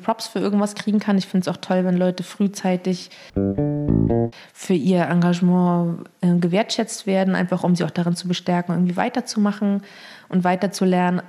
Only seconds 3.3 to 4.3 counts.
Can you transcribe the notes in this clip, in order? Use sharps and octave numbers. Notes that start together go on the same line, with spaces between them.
G2
D3
A1
A#2